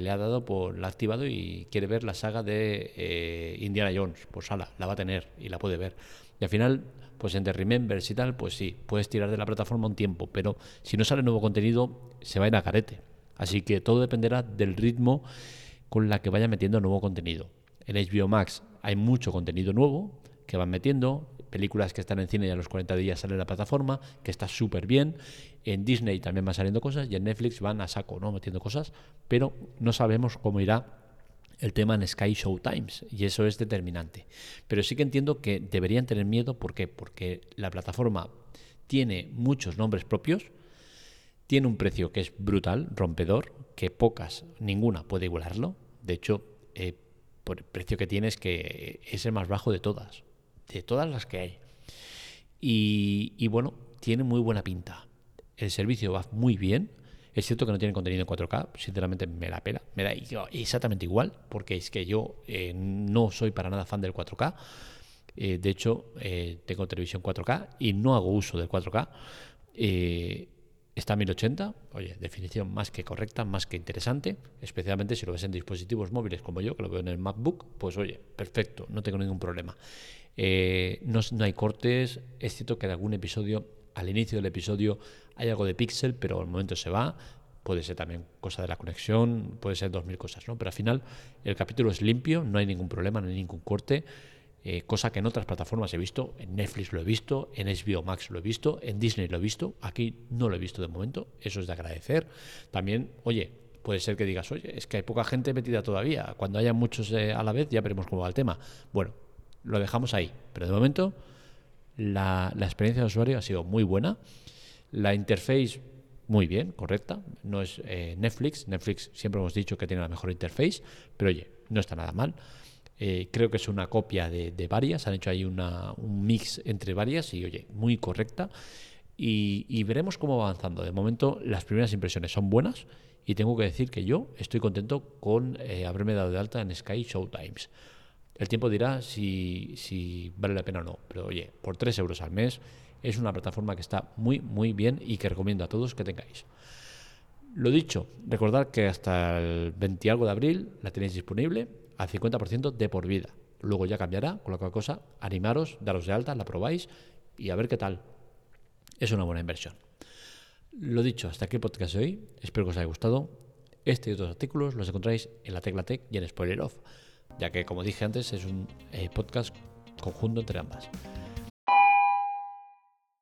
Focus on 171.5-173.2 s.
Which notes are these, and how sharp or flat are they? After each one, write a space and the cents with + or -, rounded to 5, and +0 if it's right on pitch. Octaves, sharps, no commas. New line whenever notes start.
G#5 -45 B5 +0